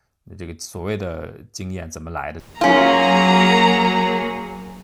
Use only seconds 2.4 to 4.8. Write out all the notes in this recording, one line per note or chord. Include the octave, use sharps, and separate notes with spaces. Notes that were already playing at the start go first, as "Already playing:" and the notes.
F#3 A#3 C#4 F4 G#4 A#5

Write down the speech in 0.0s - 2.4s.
这个所谓的经验怎么来的？